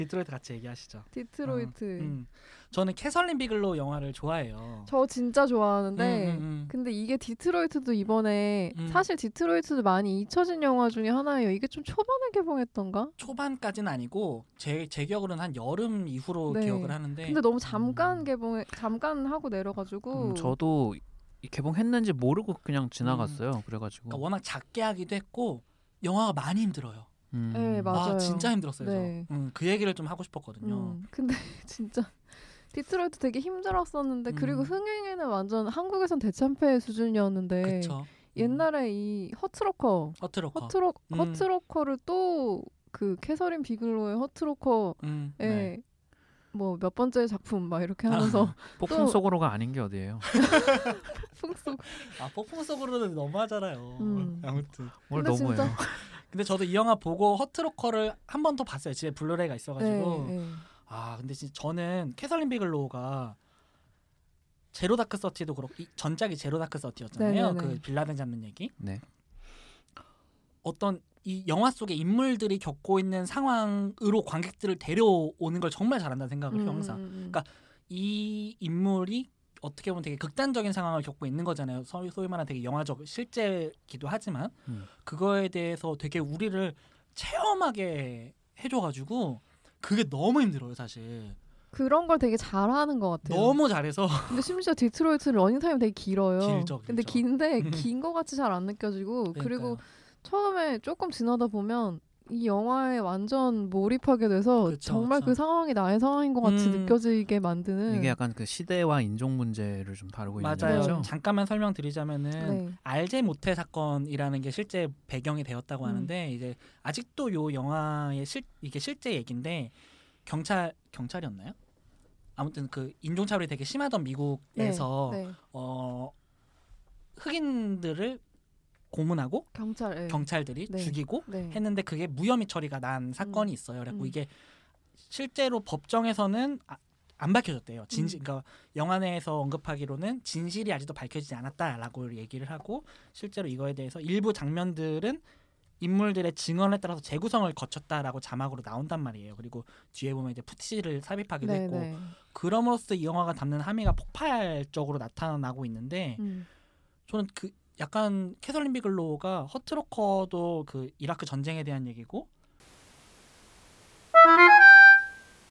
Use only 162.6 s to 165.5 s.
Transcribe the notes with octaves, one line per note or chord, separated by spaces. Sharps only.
E5
E4
F4
G#5
G5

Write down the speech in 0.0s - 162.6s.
디트로이트 같이 얘기하시죠. 디트로이트. 음, 저는 캐설린 비글로 영화를 좋아해요. 저 진짜 좋아하는데 음, 음, 음. 근데 이게 디트로이트도 이번에 음. 사실 디트로이트도 많이 잊혀진 영화 중에 하나예요. 이게 좀 초반에 개봉했던가? 초반까지는 아니고 제, 제 기억으로는 한 여름 이후로 네. 기억을 하는데 근데 너무 잠깐 음. 개봉해 잠깐 하고 내려 가지고 음, 저도 이 개봉했는지 모르고 그냥 지나갔어요. 그래가지고 그러니까 워낙 작게 하기도 했고 영화가 많이 힘들어요. 음. 네, 맞아요. 아 진짜 힘들었어요. 네. 저. 음, 그 얘기를 좀 하고 싶었거든요. 음, 근데 진짜 디트로이트 되게 힘들었었는데 음. 네. 그리고 흥행에는 완전 한국에선 대참패 수준이었는데 그쵸. 옛날에 이 허트로커 허트로커. 허트로 음. 허트로커를 또 그 캐서린 비글로의 허트로커에 음. 네. 뭐 몇 번째 작품 막 이렇게 하면서 폭풍 또- 속으로가 아닌 게 어디예요? 풍속 아 폭풍 속으로는 너무하잖아요. 음. 아무튼. 뭘 너무해요. 진짜- 근데 저도 이 영화 보고 허트로커를 한 번 더 봤어요. 집에 블루레이가 있어가지고. 네, 네. 아 근데 진짜 저는 캐설린 비글로우가 제로 다크 서티도 그렇고 이 전작이 제로 다크 서티였잖아요. 네네네. 그 빈라덴 잡는 얘기. 네. 어떤 이 영화 속의 인물들이 겪고 있는 상황으로 관객들을 데려오는 걸 정말 잘한다는 생각을 해요. 음, 항상 음, 음. 그러니까 이 인물이 어떻게 보면 되게 극단적인 상황을 겪고 있는 거잖아요. 소위, 소위 말하는 되게 영화적 실제기도 하지만 음. 그거에 대해서 되게 우리를 체험하게 해줘가지고 그게 너무 힘들어요, 사실. 그런 걸 되게 잘하는 것 같아요. 너무 잘해서 근데 심지어 디트로이트 러닝 타임 되게 길어요. 길죠, 근데 길죠. 긴데 긴거 같이 잘 안 느껴지고 그리고 그러니까요. 처음에 조금 지나다 보면 이 영화에 완전 몰입하게 돼서 그쵸, 정말 그쵸. 그 상황이 나의 상황인 것 같이 음. 느껴지게 만드는 이게 약간 그 시대와 인종 문제를 좀 다루고 있는 맞아요. 거죠. 잠깐만 설명드리자면은 네. 알제 모태 사건이라는 게 실제 배경이 되었다고 음. 하는데 이제 아직도 요 영화의 실 이게 실제 얘기인데 경찰 경찰이었나요? 아무튼 그 인종차별이 되게 심하던 미국에서 네, 네. 어 흑인들을 고문하고 경찰 네. 경찰들이 네. 죽이고 네. 했는데 그게 무혐의 처리가 난 사건이 있어요. 그래고 음. 이게 실제로 법정에서는 아- 안 밝혀졌대요. 진실, 음. 그러니까 영화 내에서 언급하기로는 진실이 아직도 밝혀지지 않았다라고 얘기를 하고 실제로 이거에 대해서 일부 장면들은 인물들의 증언에 따라서 재구성을 거쳤다라고 자막으로 나온단 말이에요. 그리고 뒤에 보면 이제 푸티지를 삽입하기도 네, 했고 네. 그럼으로써 이 영화가 담는 함의가 폭발적으로 나타나고 있는데 음. 저는 그 약간 캐설린 비글로우가 허트로커도 그 이라크 전쟁에 대한 얘기고